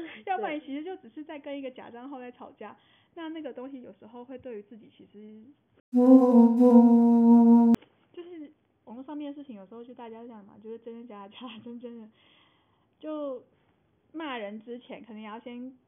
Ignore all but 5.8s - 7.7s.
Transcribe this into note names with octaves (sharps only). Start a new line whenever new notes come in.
B3
C4
B3
A#3
B3
A#3